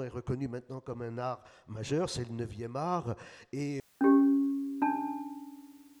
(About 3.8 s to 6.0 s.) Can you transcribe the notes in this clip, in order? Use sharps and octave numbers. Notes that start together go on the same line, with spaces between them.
C#4 G4
D4 A5